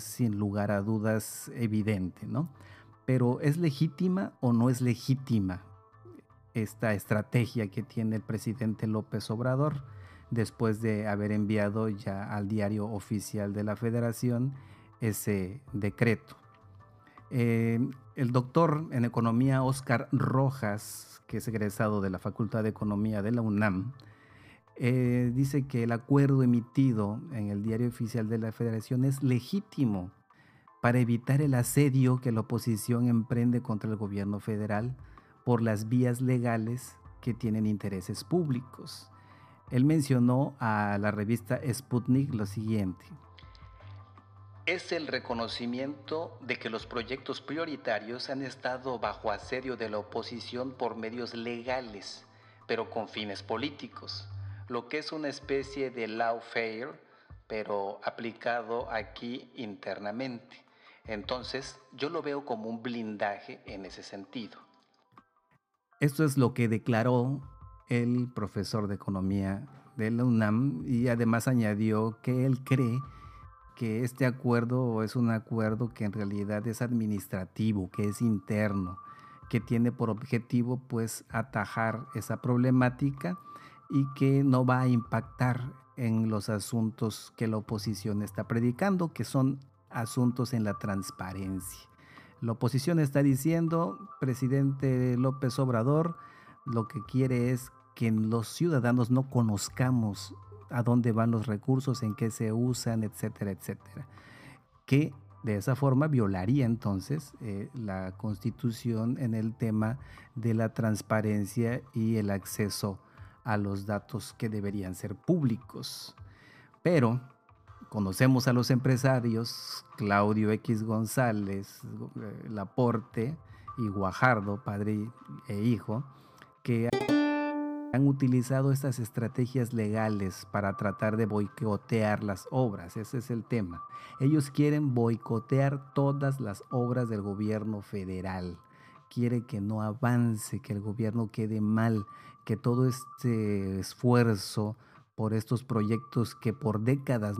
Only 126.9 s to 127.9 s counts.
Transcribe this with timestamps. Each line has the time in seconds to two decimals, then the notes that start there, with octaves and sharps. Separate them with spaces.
126.93 G4
127.01 G#4
127.08 D4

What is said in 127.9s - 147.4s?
han utilizado estas estrategias legales para tratar de boicotear las obras. Ese es el tema. Ellos quieren boicotear todas las obras del gobierno federal. Quiere que no avance, que el gobierno quede mal, que todo este esfuerzo por estos proyectos que por décadas